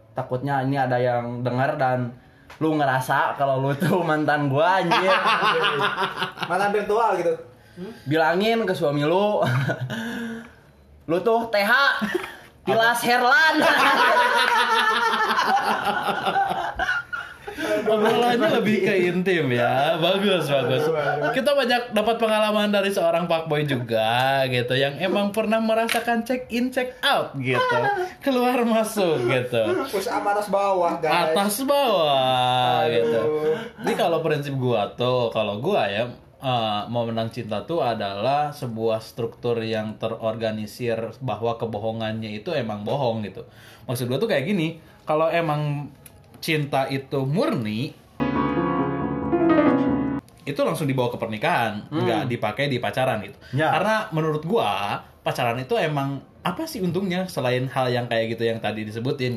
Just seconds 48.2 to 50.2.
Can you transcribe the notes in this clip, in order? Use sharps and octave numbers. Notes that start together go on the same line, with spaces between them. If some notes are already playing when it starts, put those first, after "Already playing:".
Already playing: D2 C#3 B3 C#4
D2
F3
C#3
D2
D2
F4
E4
F3
D#4
D4
C3 B3 C#4
D2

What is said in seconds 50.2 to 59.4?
itu langsung dibawa ke pernikahan, nggak dipakai di pacaran gitu. Ya. Karena menurut gua pacaran itu emang apa sih untungnya selain hal yang kayak gitu yang tadi disebutin